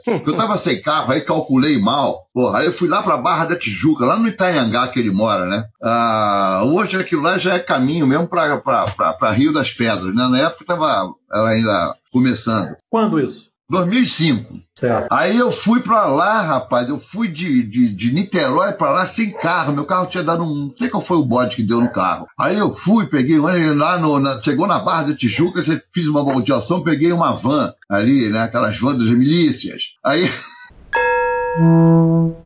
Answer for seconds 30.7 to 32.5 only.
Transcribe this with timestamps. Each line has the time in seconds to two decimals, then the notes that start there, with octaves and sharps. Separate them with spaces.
30.93 B4 A#5 G#6
31.55 E3